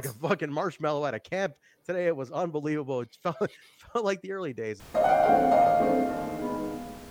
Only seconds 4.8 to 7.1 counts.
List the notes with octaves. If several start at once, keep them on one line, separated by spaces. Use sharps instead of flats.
G#1 D#5 F5
F#5
F5 G5
G2 E3 A3 C4 F5 G5
G#1 D#5 F5
G2 E3 A3 C4
D#2
D#3 G#3 B3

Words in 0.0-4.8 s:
a fucking marshmallow at a camp today. It was unbelievable. It felt, felt like the early days